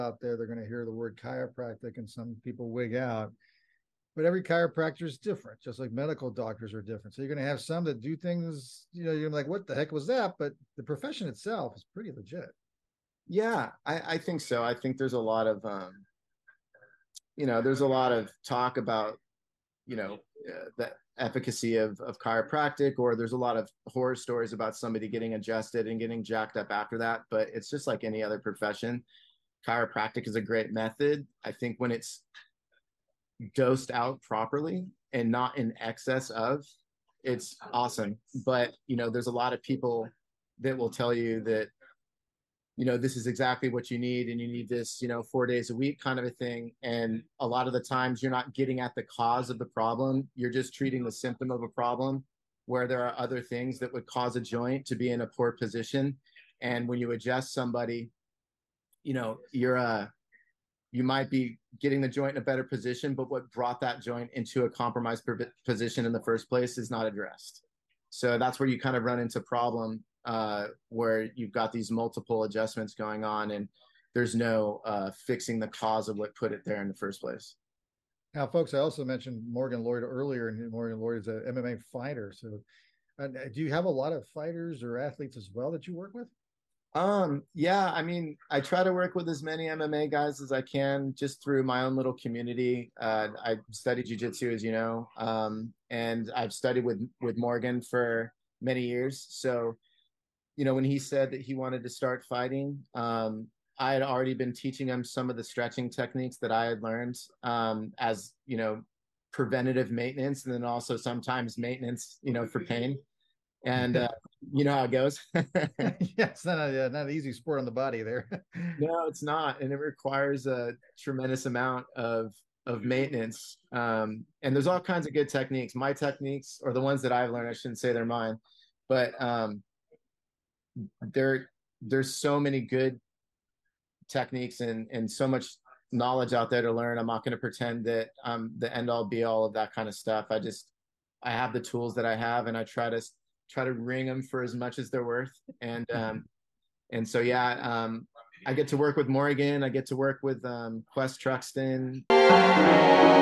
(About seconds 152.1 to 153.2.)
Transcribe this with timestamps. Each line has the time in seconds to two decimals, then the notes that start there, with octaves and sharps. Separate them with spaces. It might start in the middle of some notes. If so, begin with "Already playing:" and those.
Already playing: A#3 G4 C5 F5 A5
152.30 F#3
152.56 D#3
152.66 E3 C#4 F#4 A#4 D#5
153.02 E3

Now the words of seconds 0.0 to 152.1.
out there they're going to hear the word chiropractic and some people wig out. But every chiropractor is different, just like medical doctors are different. So you're going to have some that do things, you know, you're like, what the heck was that? But the profession itself is pretty legit. Yeah, I, I think so. I think there's a lot of, um, you know, there's a lot of talk about, you know, uh, the efficacy of, of chiropractic, or there's a lot of horror stories about somebody getting adjusted and getting jacked up after that. But it's just like any other profession. Chiropractic is a great method. I think when it's dosed out properly and not in excess of, it's awesome. But, you know, there's a lot of people that will tell you that you know this is exactly what you need and you need this you know four days a week kind of a thing. And a lot of the times you're not getting at the cause of the problem. You're just treating the symptom of a problem where there are other things that would cause a joint to be in a poor position. And when you adjust somebody you know you're uh you might be getting the joint in a better position but what brought that joint into a compromised position in the first place is not addressed. So that's where you kind of run into problem uh, where you've got these multiple adjustments going on and there's no uh, fixing the cause of what put it there in the first place. Now, folks, I also mentioned Morgan Lloyd earlier, and Morgan Lloyd is an MMA fighter. So, uh, do you have a lot of fighters or athletes as well that you work with? Um, yeah, I mean, I try to work with as many MMA guys as I can just through my own little community. Uh, I studied jujitsu, as you know, um, and I've studied with with Morgan for many years. So you know, when he said that he wanted to start fighting, um, I had already been teaching him some of the stretching techniques that I had learned um, as, you know, preventative maintenance and then also sometimes maintenance, you know, for pain. And uh, you know how it goes. yeah, it's not a not an easy sport on the body there. no, it's not, and it requires a tremendous amount of of maintenance. Um, and there's all kinds of good techniques. My techniques, or the ones that I've learned, I shouldn't say they're mine, but um, there there's so many good techniques and and so much knowledge out there to learn. I'm not going to pretend that I'm the end all be all of that kind of stuff. I just I have the tools that I have, and I try to try to ring them for as much as they're worth. And um, and so yeah, um, I get to work with Morgan. I get to work with um, Quest Truxton,